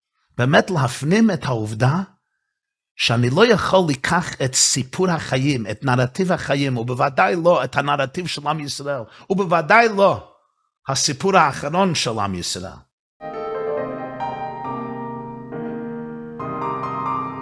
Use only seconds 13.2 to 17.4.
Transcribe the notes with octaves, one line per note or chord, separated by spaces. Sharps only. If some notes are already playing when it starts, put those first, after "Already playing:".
Already playing: D#3 A3 C4 D#5 F5 G5
A4
A4 C5
D5
C3 D#3 A3 C4 C5 D#5
D#5 G5
G5 A#5
C3 D#3 A#3 A#5 D6
D#3 A#3
C3 D#3 G3 C6 D#6
A#5 D6
C6 D#6
A#5 D6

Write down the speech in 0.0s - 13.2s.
באמת להפנים את העובדה שאני לא יכול לקח את סיפור החיים, את נרטיב החיים, ובוודאי לא את הנרטיב של עם ישראל, ובוודאי לא הסיפור האחרון של עם ישראל.